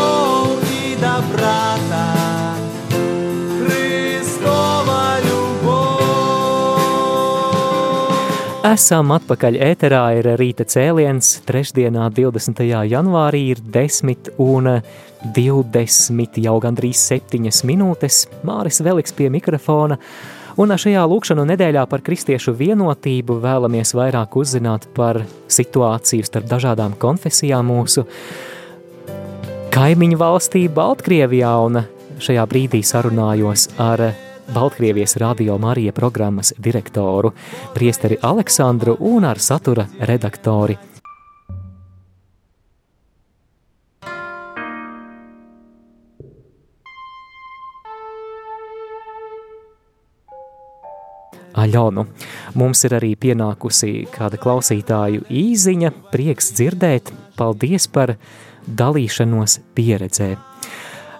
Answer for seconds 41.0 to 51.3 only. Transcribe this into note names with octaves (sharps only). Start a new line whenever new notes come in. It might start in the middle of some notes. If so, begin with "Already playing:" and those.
D6
F#2
G3 F4
A#3 D#4 D#5
C6
A4
C5 G#5
D5 E5 G5 A5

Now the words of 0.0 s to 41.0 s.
и доброта Христова любовь Esam atpakaļ ēterā, ir rīta cēliens. Trešdienā, 20. janvārī, ir 10 un 20, jau gandrīz 7 minūtes. Māris Veliks pie mikrofona. Un šajā lūkšanu nedēļā par kristiešu vienotību vēlamies vairāk uzzināt par situāciju starp dažādām konfesijām mūsu kaimiņu valstī Baltkrievijā, un šajā brīdī sarunājos ar Baltkrievijas radio Marija programmas direktoru priesteri Aleksandru un ar satura redaktori